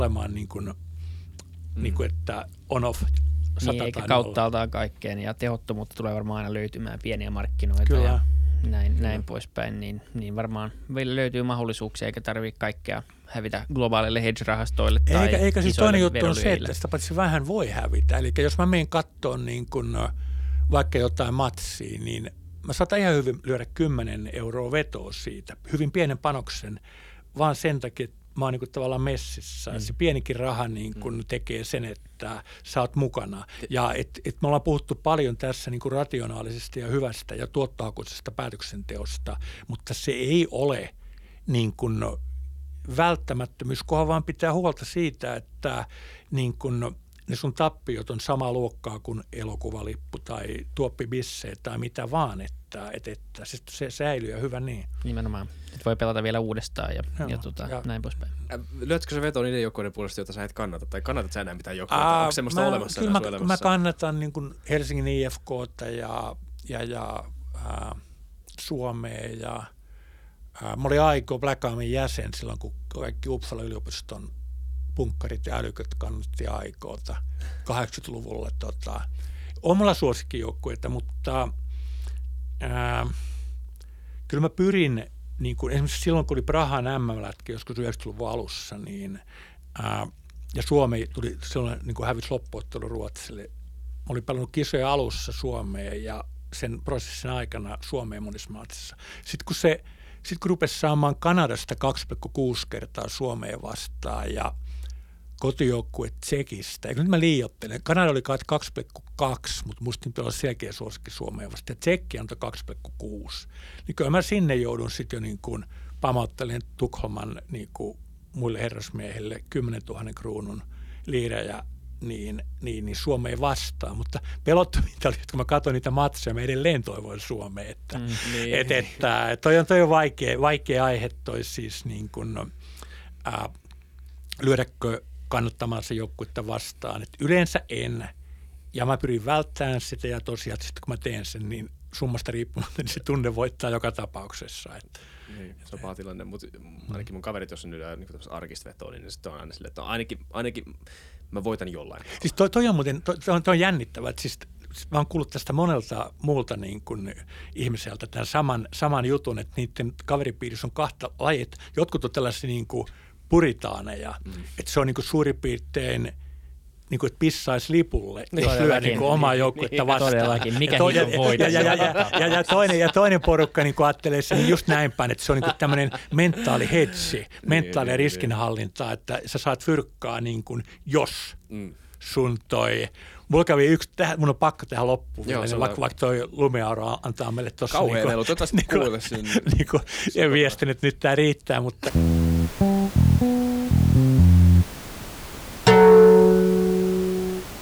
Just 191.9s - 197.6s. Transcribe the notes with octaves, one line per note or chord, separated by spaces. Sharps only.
E2
G3
E1
B3
E1
C3
F2
F#3 A4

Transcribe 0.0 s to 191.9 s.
olemaan niin kuin, mm. niin kuin että on-off niin, eikä kauttaaltaan kaikkeen ja tehottomuutta tulee varmaan aina löytymään pieniä markkinoita Kyllä. ja näin, Kyllä. näin poispäin, niin, niin varmaan meillä löytyy mahdollisuuksia eikä tarvitse kaikkea hävitä globaalille hedge-rahastoille tai Eikä, eikä siis toinen juttu on se, että sitä paitsi vähän voi hävitä. Eli jos mä menen katsoa niin kun, vaikka jotain matsia, niin mä saatan ihan hyvin lyödä 10 euroa vetoa siitä, hyvin pienen panoksen, vaan sen takia, että mä oon niin tavallaan messissä. Mm. Se pienikin raha niin kuin mm. tekee sen, että sä oot mukana. Ja et, et me ollaan puhuttu paljon tässä niin kuin rationaalisesta ja hyvästä ja tuottohakuisesta päätöksenteosta, mutta se ei ole niin kuin välttämättömyys, kunhan vaan pitää huolta siitä, että niin kuin ne sun tappiot on sama luokkaa kuin elokuvalippu tai tuoppibisseet tai mitä vaan, että, että, että se, se säilyy ja hyvä niin. Nimenomaan. Että voi pelata vielä uudestaan ja, Joo, ja, tota, ja näin poispäin. Lyötkö se veto niiden joukkoiden puolesta, joita sä et kannata? Tai kannatat sä enää mitään joukkoja? Onko semmoista mä, olemassa kyllä mä, mä, kannatan niin kuin Helsingin IFKta ja, ja, ja äh, Suomea ja äh, mä olin aiko Black Armin jäsen silloin, kun kaikki Uppsala yliopiston punkkarit ja älyköt kannatti aikoota 80-luvulla. Tota, omalla suosikkijoukkueita, mutta ää, kyllä mä pyrin, niin kuin, esimerkiksi silloin kun oli Prahan mm joskus 90-luvun alussa, niin ää, ja Suomi tuli silloin niin kuin hävisi loppuottelu Ruotsille. Mä olin pelannut kisoja alussa Suomeen ja sen prosessin aikana Suomeen monissa maatsissa. Sitten kun se sitten kun rupesi saamaan Kanadasta 2,6 kertaa Suomeen vastaan ja kotijoukkue Tsekistä. Eikö nyt mä liioittelen? Kanada oli 2,2, mutta musta nyt olla selkeä suosikki Suomeen vasta. Ja Tsekki antoi 2,6. Niin kyllä mä sinne joudun sitten jo niin kuin pamauttelen Tukholman niin kuin muille herrasmiehille 10 000 kruunun liirejä niin, niin, niin Suomeen vastaan. Mutta pelottavinta oli, että kun mä katsoin niitä matseja, mä edelleen toivoin Suomeen. Että, mm, niin. et, että toi on, toi on vaikea, vaikea aihe toi siis niin kuin, äh, lyödäkö kannattamansa joukkuetta vastaan. Et yleensä en, ja mä pyrin välttämään sitä, ja tosiaan sitten kun mä teen sen, niin summasta riippumatta, niin se tunne voittaa joka tapauksessa. Että, niin, se on paha tilanne, mutta ainakin mun kaverit, jos on nyt niin arkista vetoa, niin sitten on aina silleen, että ainakin, ainakin mä voitan jollain. Siis toi, toi on muuten, toi, toi on, toi on jännittävää, että siis mä oon kuullut tästä monelta muulta niin kuin ihmiseltä tämän saman, saman jutun, että niiden kaveripiirissä on kahta lajit. Jotkut on tällaisia niin kuin puritaaneja, mm. että se on niin kuin suurin piirtein– niin kuin, että pissaisi lipulle, jos lyö niin kuin omaa joukkuetta vastaan. Todellakin, mikä ja, toinen, ja, ja, ja, ja, ja, toinen, ja toinen porukka niin kuin ajattelee sen just näin päin, että se on niin kuin tämmöinen mentaali hetsi, niin, mentaali niin, riskinhallinta, että sä saat fyrkkaa niin kuin jos mm. sun toi Mulla kävi yksi, tähän, mun on pakko tehdä loppuun, Joo, vielä, vaikka, vaikka toi lumiaura antaa meille tuossa. Kauhean niin kuin, niin kuin, niin kuin, en viestinyt, että nyt tämä riittää, mutta